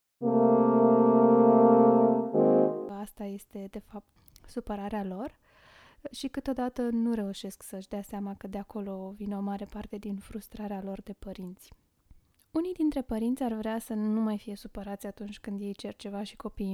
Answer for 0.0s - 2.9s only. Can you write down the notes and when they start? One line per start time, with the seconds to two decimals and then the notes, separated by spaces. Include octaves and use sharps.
0.24 C3 A3 A#3
2.33 D#3 G#3 A#3 C4 F#4